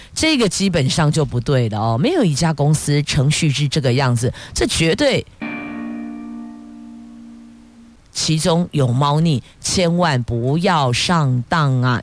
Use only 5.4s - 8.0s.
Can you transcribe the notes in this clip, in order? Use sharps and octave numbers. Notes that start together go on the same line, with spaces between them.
A#3 D4 F#4 D5 D#5 G5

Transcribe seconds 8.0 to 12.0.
其中有猫腻，千万不要上当啊！